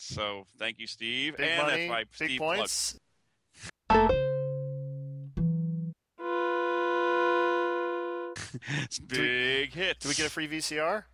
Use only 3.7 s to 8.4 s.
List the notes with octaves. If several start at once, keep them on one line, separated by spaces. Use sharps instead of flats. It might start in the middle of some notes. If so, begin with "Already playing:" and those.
F1 A3 A#3 A4
C#3 C#4 C5
E3 F#3
F4 B4